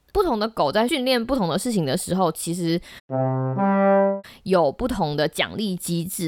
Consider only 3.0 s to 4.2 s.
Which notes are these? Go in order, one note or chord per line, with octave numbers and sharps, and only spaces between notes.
C3
G3